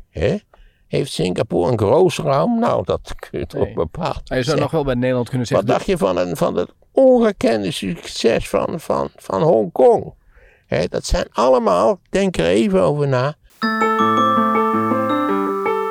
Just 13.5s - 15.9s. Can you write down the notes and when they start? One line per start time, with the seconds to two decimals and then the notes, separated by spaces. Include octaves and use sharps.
13.62 A3 E6 A6
13.81 A4 E6
13.99 A2 D6
14.17 C4 D6
14.36 A3
14.55 A4
14.73 A2
14.91 C4
15.10 D4 E6
15.29 G3
15.47 G3
15.66 A4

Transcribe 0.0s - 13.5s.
Hè? Heeft Singapore een groot raam? Nou, dat kun je toch Nee. bepaald je zou nog wel bij Nederland kunnen Wat zeggen. dacht je van, een, van het ongekende succes van, van, van Hongkong? Dat zijn allemaal, denk er even over na,